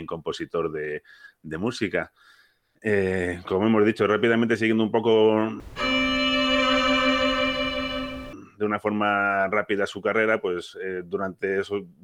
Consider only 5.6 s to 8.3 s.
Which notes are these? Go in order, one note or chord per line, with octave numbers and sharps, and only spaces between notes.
C4 D5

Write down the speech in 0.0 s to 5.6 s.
compositor de, de música. Eh, como hemos dicho, rápidamente siguiendo un poco